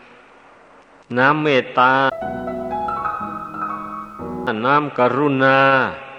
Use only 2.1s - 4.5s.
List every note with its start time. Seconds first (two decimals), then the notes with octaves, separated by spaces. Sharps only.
2.11 E5
2.21 C#2 B2 F#3 F#5
2.47 E5
2.71 G#5
2.88 E6
2.96 C#6
3.05 D#6
3.20 G#2 E3
3.54 E6
3.62 D#6
3.69 C#6
4.19 E2 D#3 F#3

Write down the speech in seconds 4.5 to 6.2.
น้ำกรุณา